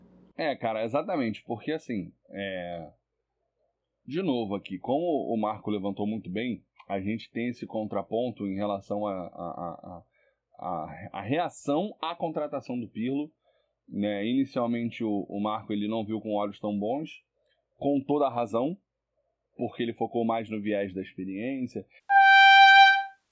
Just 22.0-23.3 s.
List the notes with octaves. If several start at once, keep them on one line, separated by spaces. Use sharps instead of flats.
G5